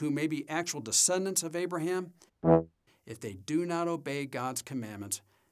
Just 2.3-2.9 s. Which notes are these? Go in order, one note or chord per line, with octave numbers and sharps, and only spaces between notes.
E2 E3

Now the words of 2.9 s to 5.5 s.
if they do not obey God's commandments,